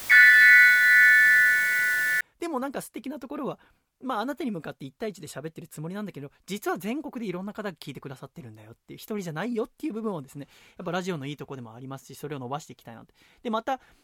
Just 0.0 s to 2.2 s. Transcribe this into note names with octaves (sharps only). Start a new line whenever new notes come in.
F#6 A6 B6 C#7